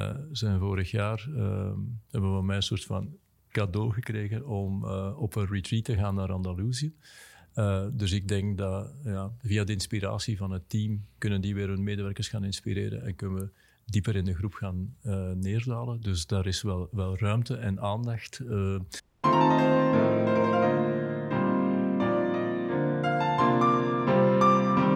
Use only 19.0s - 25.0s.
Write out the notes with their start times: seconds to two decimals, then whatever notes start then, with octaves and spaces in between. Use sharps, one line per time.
19.24 D#3 A3 C4 F4 C6
19.33 A#5
19.41 A5
19.50 D#5
19.58 C5
19.93 A2 F3 A3 D#4 A#4
20.27 C5
20.35 A#4
20.44 C5
20.53 F5
20.62 D3 F3 A#3 F4 D#5
21.31 A#2 G3 C4 D#4 C5
22.00 A#2 F3 C4 D#4 D5
22.34 D#5
22.69 D3 F3 A#3
23.04 F5
23.20 A5
23.38 C3 F3 A#3 D4 F4 C6
23.61 D6
24.07 C3 G3 C4 F4
24.41 D6
24.77 D#3 G3 C4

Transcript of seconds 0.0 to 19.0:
zijn vorig jaar, um, hebben van mij een soort van cadeau gekregen om op een retreat te gaan naar Andalusië. Uh, dus ik denk dat ja, via de inspiratie van het team kunnen die weer hun medewerkers gaan inspireren en kunnen we dieper in de groep gaan uh, neerdalen. Dus daar is wel, wel ruimte en aandacht uh,